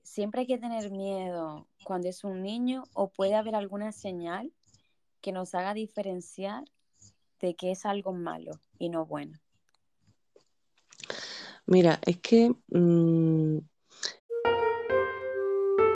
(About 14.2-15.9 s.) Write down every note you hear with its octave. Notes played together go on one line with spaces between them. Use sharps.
A#4
A#4
A4
G4 C5
G4
A4